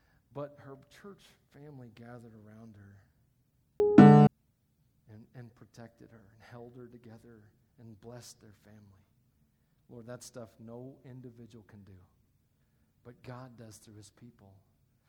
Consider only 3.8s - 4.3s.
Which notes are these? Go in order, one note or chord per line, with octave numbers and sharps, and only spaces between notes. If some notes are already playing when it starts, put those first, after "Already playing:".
Already playing: G#4
D3 G#3